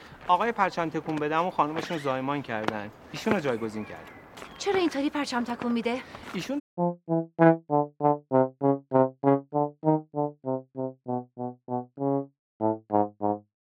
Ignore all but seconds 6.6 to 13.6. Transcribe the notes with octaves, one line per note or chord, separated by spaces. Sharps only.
F3
E3
E3
D3
D3
C3
C#3
C3
C#3
D3
D#3
D3
C3
C3
B2
B2
B2
C#3
A2
G#2
G#2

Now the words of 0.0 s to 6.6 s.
آقای پرچم تکون بدم و خانومشون زایمان کردن. ایشون رو جایگزین کردن. چرا اینطوری پرچم تکون میده؟ ایشون